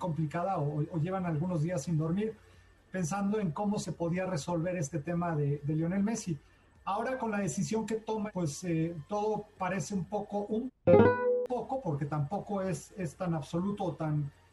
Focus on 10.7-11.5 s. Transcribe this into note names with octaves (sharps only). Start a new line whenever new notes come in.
F3
G#4
A#3
B4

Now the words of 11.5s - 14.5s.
poco, porque tampoco es, es tan absoluto o tan,